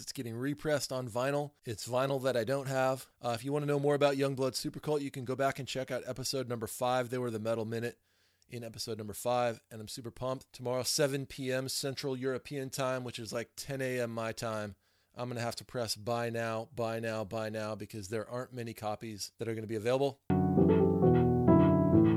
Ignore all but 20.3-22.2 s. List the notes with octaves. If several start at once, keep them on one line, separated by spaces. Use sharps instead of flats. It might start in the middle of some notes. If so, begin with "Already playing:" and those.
Already playing: F#2 D3 F#4
F#2 E3 G4
A4
G4
E2 B2 F#4
F#2 D3 E4
A2 E3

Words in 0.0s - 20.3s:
It's getting repressed on vinyl. It's vinyl that I don't have. Uh, if you want to know more about Youngblood Supercult, you can go back and check out episode number five. They were the Metal Minute in episode number five, and I'm super pumped. Tomorrow, 7 p.m. Central European time, which is like 10 a.m. my time. I'm going to have to press buy now, buy now, buy now because there aren't many copies that are going to be available.